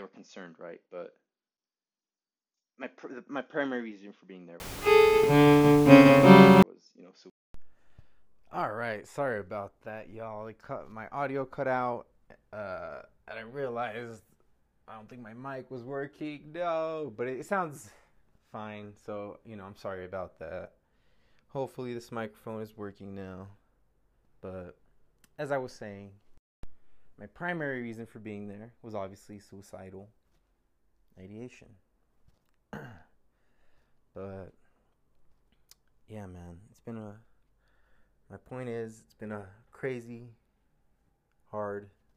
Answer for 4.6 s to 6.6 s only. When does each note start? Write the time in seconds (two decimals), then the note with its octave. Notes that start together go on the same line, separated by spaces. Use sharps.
4.83 G#4 A4
5.26 D3
5.86 C#3 C4 C#4
6.22 C#3 F#3 G3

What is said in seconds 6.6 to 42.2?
was, you know, so. All right, sorry about that, y'all. It cut my audio cut out, uh, and I realized I don't think my mic was working. No, but it sounds fine. So, you know, I'm sorry about that. Hopefully, this microphone is working now. But as I was saying, my primary reason for being there was obviously suicidal ideation. but yeah, man, it's been a. My point is, it's been a crazy, hard,